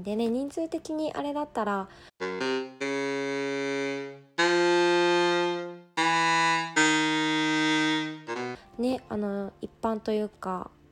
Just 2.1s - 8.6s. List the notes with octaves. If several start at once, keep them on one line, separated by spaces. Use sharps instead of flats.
F#2
C3
C#3
F3
E3
D#3
A#2
B2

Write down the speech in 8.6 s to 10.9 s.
ねあの一般というか